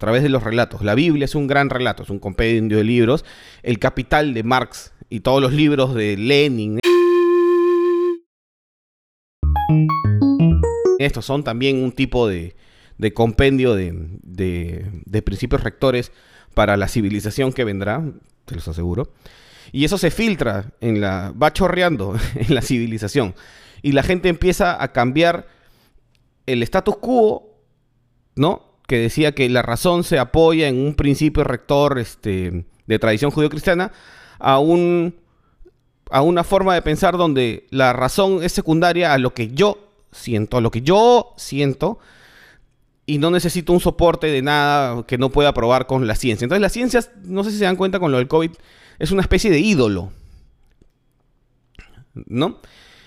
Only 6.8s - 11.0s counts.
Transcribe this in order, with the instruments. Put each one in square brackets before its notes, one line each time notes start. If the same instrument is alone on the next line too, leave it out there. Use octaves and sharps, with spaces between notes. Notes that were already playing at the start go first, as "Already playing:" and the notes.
[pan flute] F4
[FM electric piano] D2
G#5
D#3
C#6
G#2
C#4
E3
D#2
A#4
F#4